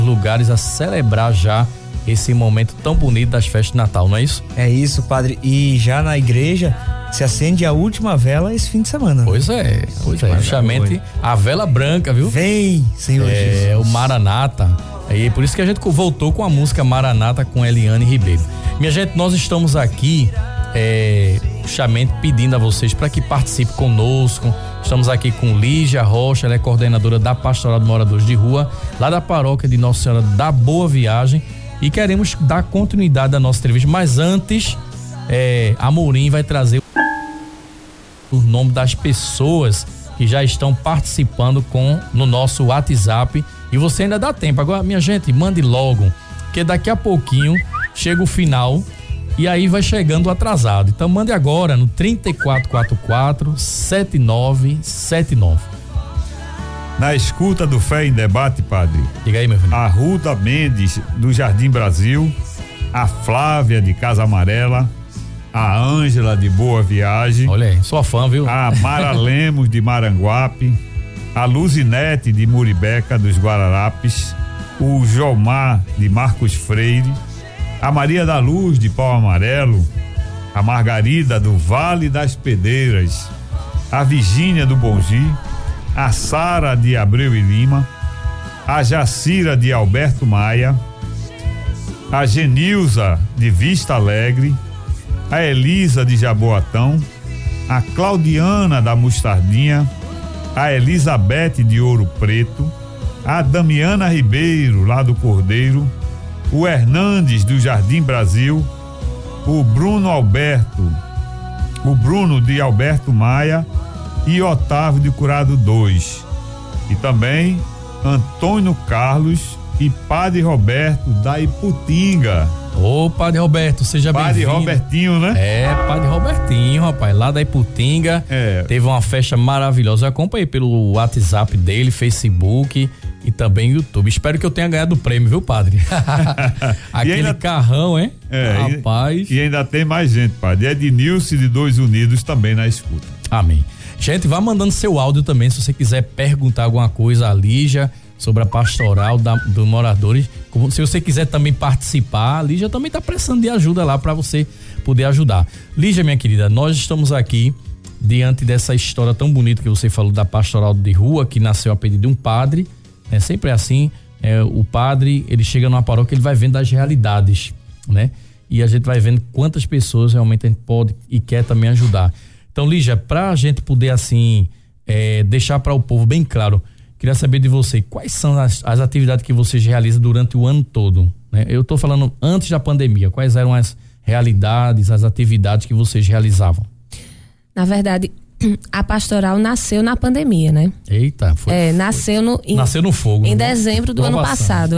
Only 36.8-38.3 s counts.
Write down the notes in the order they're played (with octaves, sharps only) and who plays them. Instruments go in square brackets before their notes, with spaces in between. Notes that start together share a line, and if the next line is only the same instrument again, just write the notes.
[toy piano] D4 D#4 D5